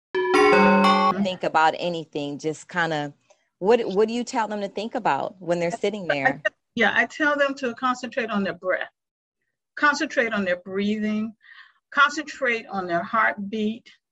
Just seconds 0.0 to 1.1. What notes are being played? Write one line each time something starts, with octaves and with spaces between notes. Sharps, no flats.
F#4
D4 G#4 C6 C#7
G3 C#5
G5 A5 C#6 D6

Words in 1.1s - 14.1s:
not think about anything. Just kind of, what what do you tell them to think about when they're sitting there? Yeah, I tell them to concentrate on their breath, concentrate on their breathing, concentrate on their heartbeat,